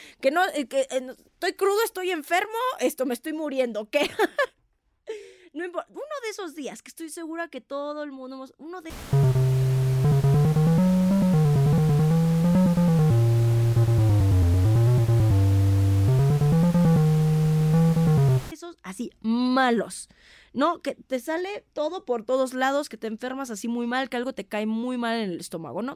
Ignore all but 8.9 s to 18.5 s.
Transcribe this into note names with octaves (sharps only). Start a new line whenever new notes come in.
C#3
C3
C3
D3
C#3
C#3
D3
D#3
D#3
E3
F#3
G3
F#3
D#3
D3
C#3
D3
E3
D#3
D3
D#3
E3
F3
F#3
F3
F3
E3
D#3
A#2
A#2
A#2
A2
G#2
G2
F#2
F2
F#2
A2
A#2
B2
A#2
A#2
A2
G2
C3
C#3
D3
D3
E3
F3
F3
E3
D#3
E3
E3
D#3
C#3
C3